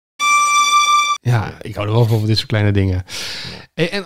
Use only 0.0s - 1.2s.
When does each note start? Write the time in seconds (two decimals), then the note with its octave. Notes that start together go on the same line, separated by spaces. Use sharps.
0.20 D6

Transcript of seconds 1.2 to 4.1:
Ja, ik hou er wel van voor dit soort kleine dingen. En, en, als...